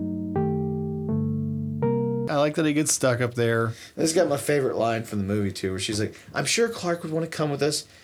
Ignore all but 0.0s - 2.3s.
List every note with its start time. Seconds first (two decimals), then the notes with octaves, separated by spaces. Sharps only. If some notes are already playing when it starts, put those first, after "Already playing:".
Already playing: G2 F#3 A3 D#4
0.35 F#2 D#3 A3 G4
1.09 G2 D3 A3
1.82 C3 G3 A#3 A#4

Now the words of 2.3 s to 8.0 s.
I like that he gets stuck up there. This got my favorite line from the movie too, where she's like, "I'm sure Clark would want to come with us.